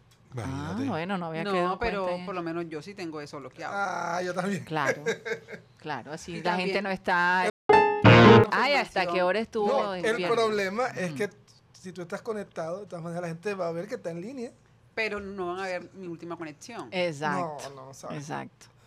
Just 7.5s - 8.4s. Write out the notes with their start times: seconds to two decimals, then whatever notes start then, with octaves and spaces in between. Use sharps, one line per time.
7.69 G#4 A5
8.05 D#2 A#2 F3
8.24 G#3 A4 A#4